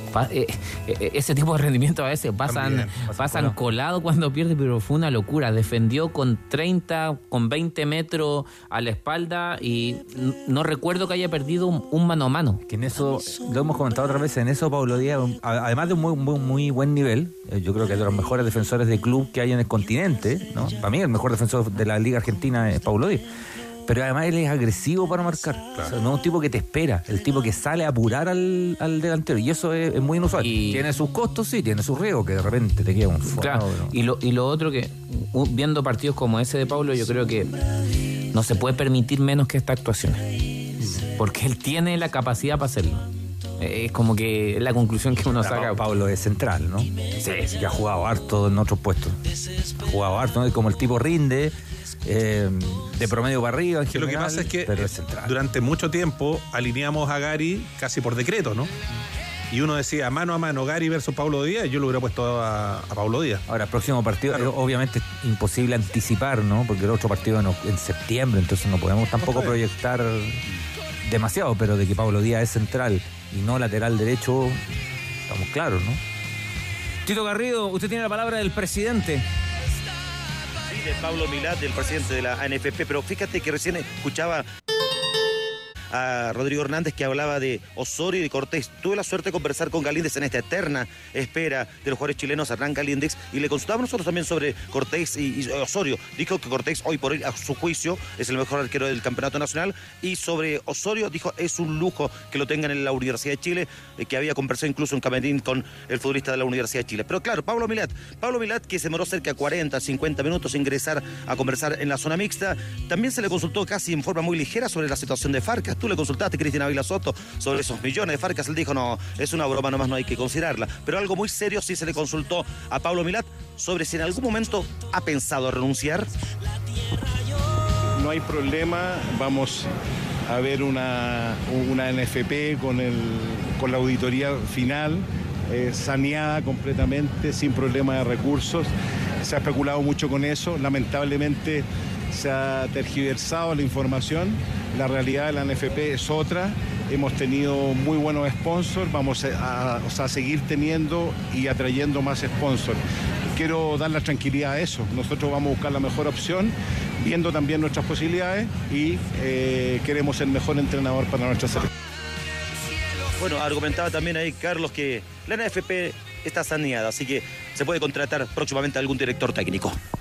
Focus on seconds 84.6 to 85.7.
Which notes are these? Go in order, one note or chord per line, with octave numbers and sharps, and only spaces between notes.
A4
C5
A#5
A#5
A4